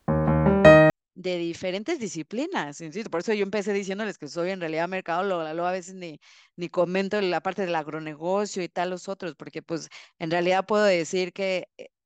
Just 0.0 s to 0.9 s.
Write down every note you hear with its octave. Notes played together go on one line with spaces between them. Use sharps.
D#2
D#2
G3
D#3 D#5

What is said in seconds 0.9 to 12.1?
de diferentes disciplinas, insisto, por eso yo empecé diciéndoles que soy en realidad mercado, luego a veces ni, ni comento la parte del agronegocio y tal los otros, porque pues en realidad puedo decir que eh,